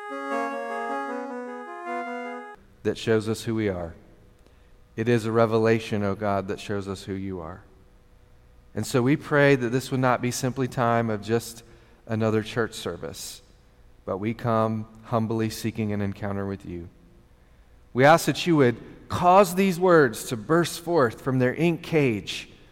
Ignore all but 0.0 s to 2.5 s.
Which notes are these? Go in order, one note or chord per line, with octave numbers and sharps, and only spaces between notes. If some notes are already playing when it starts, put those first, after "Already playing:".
Already playing: G#4
C#4
A#3 C#5
A#3
G#4
C#4
B3
B3
G#4
F4
B3 F5
B3
G#4